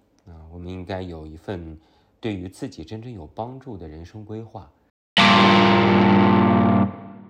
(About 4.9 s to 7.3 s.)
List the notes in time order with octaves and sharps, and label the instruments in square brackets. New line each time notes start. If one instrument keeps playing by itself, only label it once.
[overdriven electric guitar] G2 A#2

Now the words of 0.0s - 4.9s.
啊，我们应该有一份对于自己真正有帮助的人生规划。